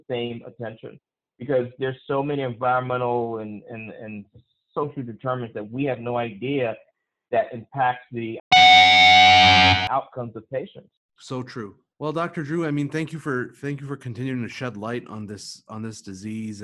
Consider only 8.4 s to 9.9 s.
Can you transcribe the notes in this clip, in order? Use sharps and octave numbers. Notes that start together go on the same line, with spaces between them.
F#2 F#5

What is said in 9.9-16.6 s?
outcomes of patients. So true. Well, Dr. Drew, I mean, thank you for thank you for continuing to shed light on this on this disease